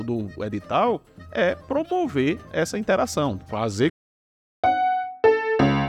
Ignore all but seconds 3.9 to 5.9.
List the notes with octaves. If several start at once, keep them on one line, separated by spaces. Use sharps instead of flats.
F#5
A4
C#2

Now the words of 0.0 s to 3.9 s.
do edital é promover essa interação, fazer